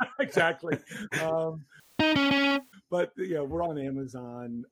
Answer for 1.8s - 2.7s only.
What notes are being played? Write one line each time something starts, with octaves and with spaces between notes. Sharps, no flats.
D#4
C#4
C#4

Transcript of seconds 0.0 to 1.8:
exactly. Um,